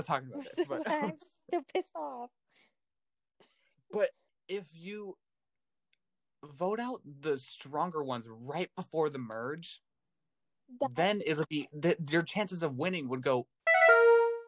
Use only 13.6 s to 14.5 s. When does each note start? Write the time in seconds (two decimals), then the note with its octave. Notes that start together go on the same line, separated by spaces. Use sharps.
13.67 E5
13.74 F#5
13.81 E5
13.88 A#4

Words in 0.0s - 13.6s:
talking about this but I'm still pissed off. but if you vote out the stronger ones right before the merge That then it'll be the, your chances of winning would go